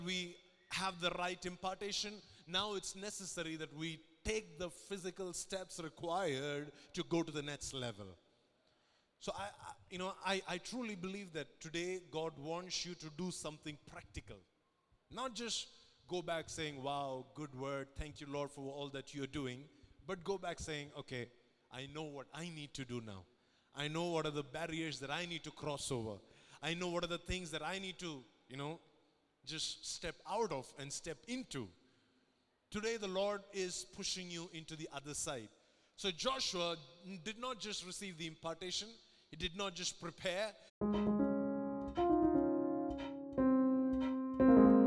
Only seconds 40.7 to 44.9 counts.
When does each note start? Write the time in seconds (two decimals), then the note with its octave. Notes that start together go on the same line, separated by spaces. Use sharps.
40.81 G#3
40.94 G#3
41.07 G#3
41.19 C#4
41.97 F4
42.09 D#4
42.22 D#4
42.35 C#4
43.38 C4
44.40 C4
44.48 A#3
44.57 G#3
44.65 A#3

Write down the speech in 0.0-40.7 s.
we have the right impartation. Now it's necessary that we take the physical steps required to go to the next level. So I, I you know, I, I truly believe that today God wants you to do something practical. Not just go back saying, wow, good word, thank you, Lord, for all that you're doing, but go back saying, okay, I know what I need to do now. I know what are the barriers that I need to cross over. I know what are the things that I need to, you know, just step out of and step into. Today, the Lord is pushing you into the other side. So, Joshua did not just receive the impartation, he did not just prepare,